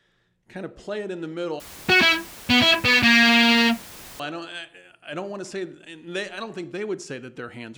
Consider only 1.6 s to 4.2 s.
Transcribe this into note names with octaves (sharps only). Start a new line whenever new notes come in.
F#4
E4
B3
E4
B3
A#3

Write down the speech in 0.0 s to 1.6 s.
kind of play it in the middle.